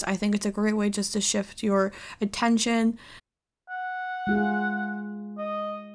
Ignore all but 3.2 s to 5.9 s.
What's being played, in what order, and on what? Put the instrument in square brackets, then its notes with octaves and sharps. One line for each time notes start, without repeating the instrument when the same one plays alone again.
[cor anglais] F#5
[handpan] G#3 F4 G#4
[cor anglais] D#5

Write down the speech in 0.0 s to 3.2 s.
I think it's a great way just to shift your attention